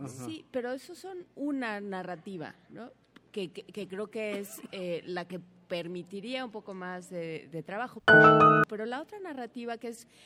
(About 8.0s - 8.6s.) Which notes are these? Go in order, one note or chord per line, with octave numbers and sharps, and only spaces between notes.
D#3 A3 F#6
E6
D#6